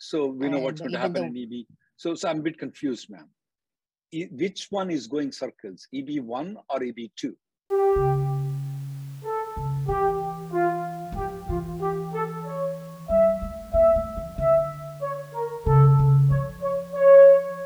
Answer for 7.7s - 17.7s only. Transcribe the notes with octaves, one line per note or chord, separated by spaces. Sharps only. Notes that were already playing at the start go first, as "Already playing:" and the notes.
Already playing: G4
C#3
A4
C#3
E3 G4
F4
G3
F3 G4
E3 F4
G4
A4
C#5
G3 E5
A3
A#3 E5
A3
E3
D3 E5
C#5
A#4
C#3 A4
C#3
F3 C#5
C#5
C#5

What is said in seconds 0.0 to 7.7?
So we know And what's going to happen though- in EB. So, so I'm a bit confused, ma'am. Which one is going circles, EB1 or EB2?